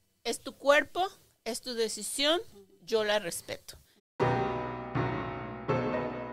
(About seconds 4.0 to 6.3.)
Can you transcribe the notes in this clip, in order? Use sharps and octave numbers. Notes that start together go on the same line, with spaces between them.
B1 B2 F#3 G4 B4
B1 A2 F#3
B1 B2 F#3 A4 C5
B4 D#5